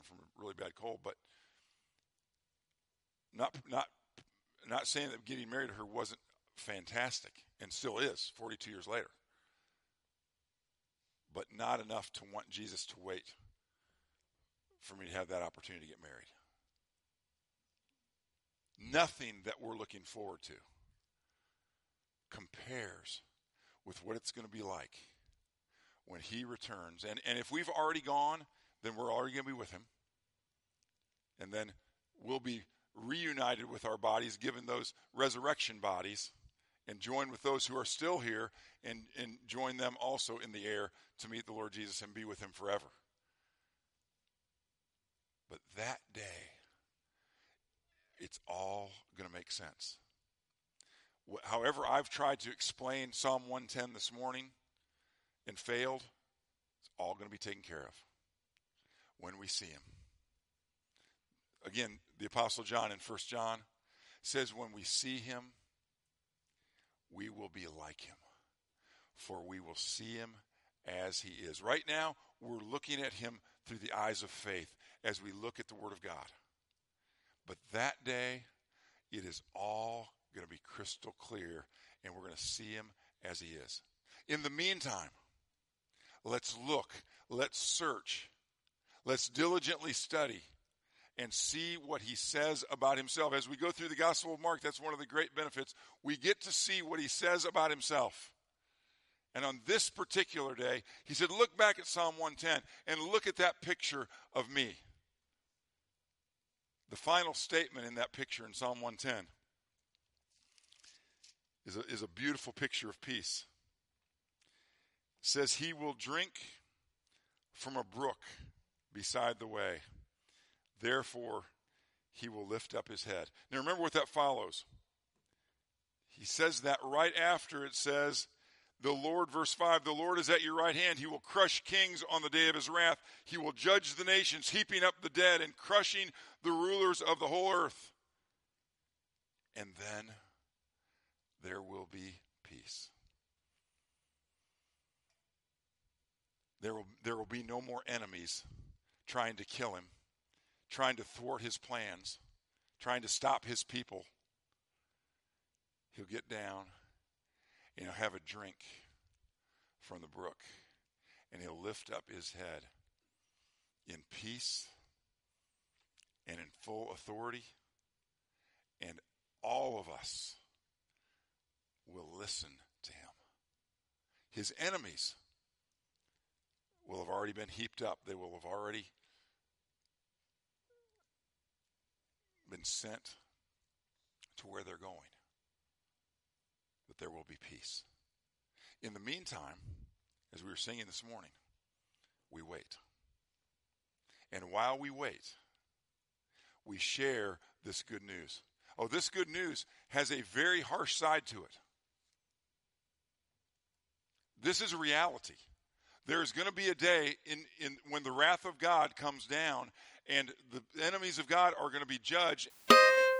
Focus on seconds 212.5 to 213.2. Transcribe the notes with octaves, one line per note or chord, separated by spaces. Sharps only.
C5 D#5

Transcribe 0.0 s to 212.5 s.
from a really bad cold, but not, not not saying that getting married to her wasn't fantastic and still is 42 years later, but not enough to want Jesus to wait for me to have that opportunity to get married. nothing that we're looking forward to compares with what it's going to be like when he returns. And, and if we've already gone, then we're already going to be with him. And then we'll be reunited with our bodies, given those resurrection bodies, and join with those who are still here and, and join them also in the air to meet the Lord Jesus and be with him forever. But that day, it's all going to make sense. However, I've tried to explain Psalm 110 this morning and failed, it's all going to be taken care of when we see him. Again, the Apostle John in 1 John says, When we see him, we will be like him, for we will see him as he is. Right now, we're looking at him through the eyes of faith as we look at the Word of God. But that day, it is all going to be crystal clear, and we're going to see him as he is. In the meantime, let's look, let's search, let's diligently study and see what he says about himself. As we go through the Gospel of Mark, that's one of the great benefits. We get to see what he says about himself. And on this particular day, he said, Look back at Psalm 110 and look at that picture of me. The final statement in that picture in Psalm 110 is a, is a beautiful picture of peace. Says, He will drink from a brook beside the way. Therefore, he will lift up his head. Now, remember what that follows. He says that right after it says, the Lord, verse 5, the Lord is at your right hand. He will crush kings on the day of his wrath. He will judge the nations, heaping up the dead and crushing the rulers of the whole earth. And then there will be peace. There will, there will be no more enemies trying to kill him, trying to thwart his plans, trying to stop his people. He'll get down and he'll have a drink from the brook and he'll lift up his head in peace and in full authority, and all of us will listen to him. His enemies will have already been heaped up, they will have already been sent to where they're going. But there will be peace. In the meantime, as we were singing this morning, we wait. And while we wait, we share this good news. Oh, this good news has a very harsh side to it. This is reality. There's going to be a day in, in when the wrath of God comes down and the enemies of God are going to be judged